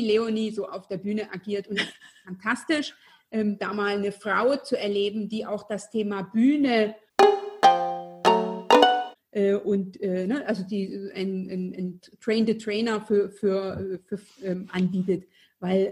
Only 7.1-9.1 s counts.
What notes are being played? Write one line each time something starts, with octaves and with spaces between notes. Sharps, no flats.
G4 G#4
F3 G5
F#3 A3 A#5
D4 B4 A#5
F#5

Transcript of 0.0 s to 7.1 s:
Leonie so auf der Bühne agiert. Und fantastisch, ähm, da mal eine Frau zu erleben, die auch das Thema Bühne